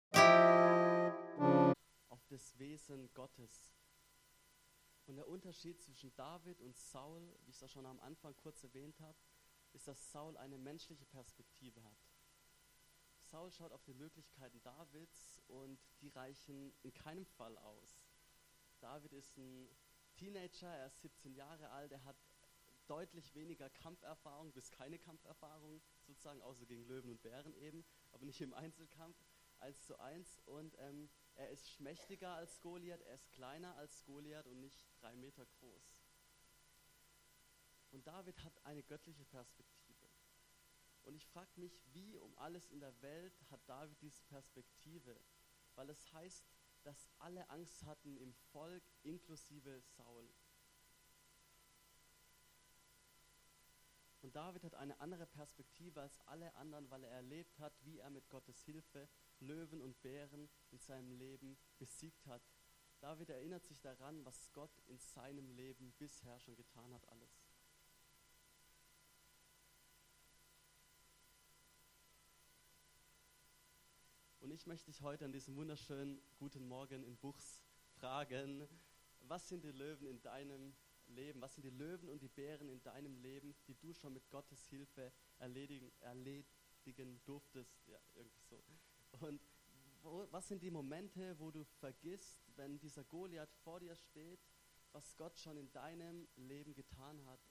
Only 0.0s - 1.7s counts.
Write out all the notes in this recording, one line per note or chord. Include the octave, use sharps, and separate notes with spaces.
F3 E4 G4 D#5 G5
C#3 F3 D4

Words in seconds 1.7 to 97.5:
auf das Wesen Gottes. Und der Unterschied zwischen David und Saul, wie ich es auch schon am Anfang kurz erwähnt habe, ist, dass Saul eine menschliche Perspektive hat. Saul schaut auf die Möglichkeiten Davids und die reichen in keinem Fall aus. David ist ein Teenager, er ist 17 Jahre alt, er hat deutlich weniger Kampferfahrung bis keine Kampferfahrung sozusagen, außer gegen Löwen und Bären eben, aber nicht im Einzelkampf, 1 zu 1. Und ähm, er ist schmächtiger als Goliath, er ist kleiner als Goliath und nicht drei Meter groß. Und David hat eine göttliche Perspektive. Und ich frage mich, wie um alles in der Welt hat David diese Perspektive? Weil es heißt, dass alle Angst hatten im Volk, inklusive Saul. Und David hat eine andere Perspektive als alle anderen, weil er erlebt hat, wie er mit Gottes Hilfe Löwen und Bären in seinem Leben besiegt hat. David erinnert sich daran, was Gott in seinem Leben bisher schon getan hat, alles. Und ich möchte dich heute an diesem wunderschönen guten Morgen in Buchs fragen, was sind die Löwen in deinem Leben? Was sind die Löwen und die Bären in deinem Leben, die du schon mit Gottes Hilfe erledigen, erledigen durftest? Ja, irgendwie so. Und wo, was sind die Momente, wo du vergisst, wenn dieser Goliath vor dir steht, was Gott schon in deinem Leben getan hat?